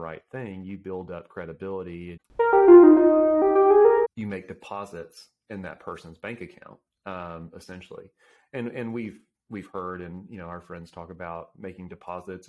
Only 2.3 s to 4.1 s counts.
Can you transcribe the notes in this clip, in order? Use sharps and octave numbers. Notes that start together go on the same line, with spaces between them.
A#4
G4
F4
D#4
D#4
G4
G4
G#4
A#4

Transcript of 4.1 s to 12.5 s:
You make deposits in that person's bank account, um, essentially. And and we've we've heard and you know our friends talk about making deposits